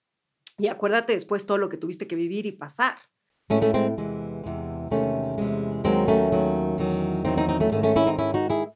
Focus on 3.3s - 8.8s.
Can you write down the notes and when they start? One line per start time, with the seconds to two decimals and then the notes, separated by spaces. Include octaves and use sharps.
3.50 A2 G#3 A3 C#4
3.62 A3 C#4
3.74 G#3 C4
3.98 E2 C3 E3 G#3
4.44 E2 C3 E3 G#3
4.90 E2 C3 D#3 G#3 A3 C#4
5.38 E2 C3 D#3 G#3
5.84 D#2 D#3 F#3 G#3 C4
6.08 A3 C#4
6.32 D#2 D#3 F#3
6.78 E2 D#3 F#3
7.25 E2 D#3 F#3 C4 D#4
7.37 C4 D#4
7.49 C4 D#4
7.60 A3 C#4
7.72 G#2 D#3 G#3 A3 C#4
7.83 A3 C#4
7.96 C#4 E4
8.07 C4 D#4
8.18 G#2 D#3 G#3 C#4 E4
8.34 D#4 F#4
8.50 E4 G#4